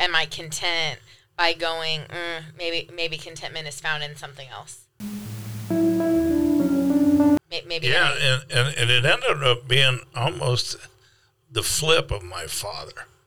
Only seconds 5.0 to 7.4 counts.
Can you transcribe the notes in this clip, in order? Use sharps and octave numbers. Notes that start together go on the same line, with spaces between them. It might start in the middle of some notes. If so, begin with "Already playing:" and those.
Already playing: C2 G3 G#3
A2
F#3 E4
E4
D#2
D4
F#3 C#4
D4
F#2
D4